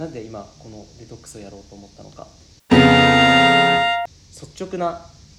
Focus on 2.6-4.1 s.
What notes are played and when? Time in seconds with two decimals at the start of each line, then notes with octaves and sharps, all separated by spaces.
2.71 F2 C#3 B3 F5 A#5